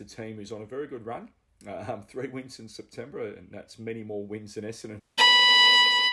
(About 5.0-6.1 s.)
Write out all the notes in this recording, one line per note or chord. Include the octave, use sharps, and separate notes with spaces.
B5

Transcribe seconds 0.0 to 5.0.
a team who's on a very good run. Um, three wins in September, and that's many more wins than Essendon